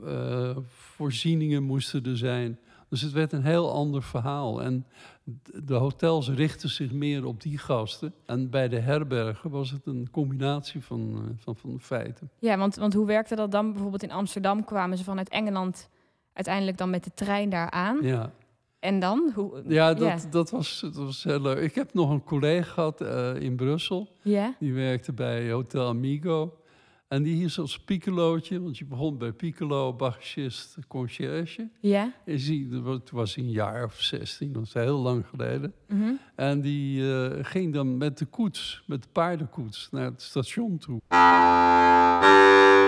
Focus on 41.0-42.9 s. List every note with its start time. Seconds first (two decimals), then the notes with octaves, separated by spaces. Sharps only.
41.12 F2
41.31 F2
42.22 G2